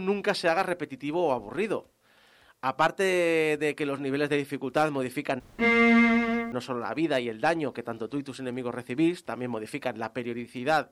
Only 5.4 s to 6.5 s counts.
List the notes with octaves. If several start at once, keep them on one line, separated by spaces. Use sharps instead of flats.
A#3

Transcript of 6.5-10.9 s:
no solo la vida y el daño que tanto tú y tus enemigos recibís, también modifican la periodicidad